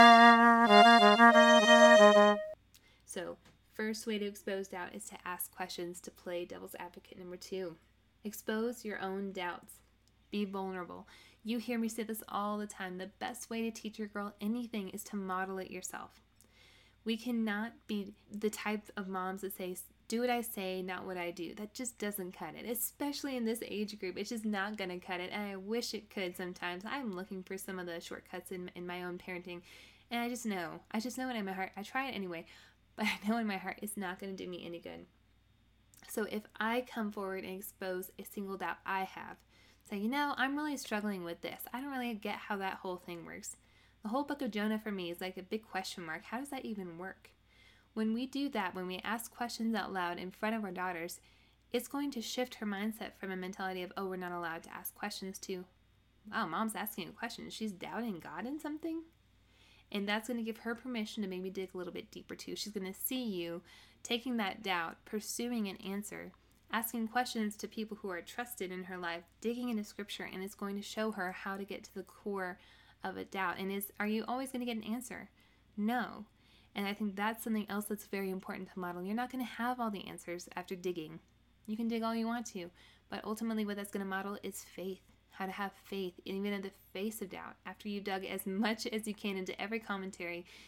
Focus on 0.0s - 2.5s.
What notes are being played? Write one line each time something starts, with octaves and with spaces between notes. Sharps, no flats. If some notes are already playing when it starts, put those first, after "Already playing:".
Already playing: A#3 F5
G#3 F5
A#3
G#3
A#3
A#3 D#5
G#3
A#3
G#3
G#3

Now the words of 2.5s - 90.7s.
So, first way to expose doubt is to ask questions to play devil's advocate. Number two, Expose your own doubts. Be vulnerable. You hear me say this all the time. The best way to teach your girl anything is to model it yourself. We cannot be the type of moms that say, do what I say, not what I do. That just doesn't cut it, especially in this age group. It's just not going to cut it. And I wish it could sometimes. I'm looking for some of the shortcuts in, in my own parenting. And I just know, I just know it in my heart. I try it anyway, but I know in my heart it's not going to do me any good. So if I come forward and expose a single doubt I have, say, you know, I'm really struggling with this. I don't really get how that whole thing works. The whole book of Jonah for me is like a big question mark. How does that even work? When we do that, when we ask questions out loud in front of our daughters, it's going to shift her mindset from a mentality of, oh, we're not allowed to ask questions to, wow, mom's asking a question. She's doubting God in something. And that's going to give her permission to maybe dig a little bit deeper too. She's going to see you taking that doubt, pursuing an answer, asking questions to people who are trusted in her life, digging into scripture, and it's going to show her how to get to the core of a doubt. And is are you always going to get an answer? No. And I think that's something else that's very important to model. You're not going to have all the answers after digging. You can dig all you want to, but ultimately what that's going to model is faith how to have faith even in the face of doubt after you've dug as much as you can into every commentary